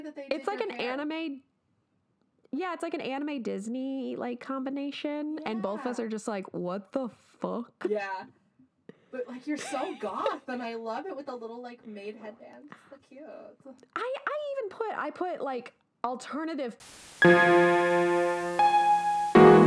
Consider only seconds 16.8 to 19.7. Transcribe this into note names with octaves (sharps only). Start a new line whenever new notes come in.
F3 G#6
G#5
E3 G#3 A#3 F#4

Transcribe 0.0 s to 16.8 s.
that they. It's like an hair. anime. Yeah, it's like an anime Disney like combination, and both of us are just like, "What the fuck?" Yeah. But like you're so goth, and I love it with the little like maid headbands. So cute. I I even put I put like alternative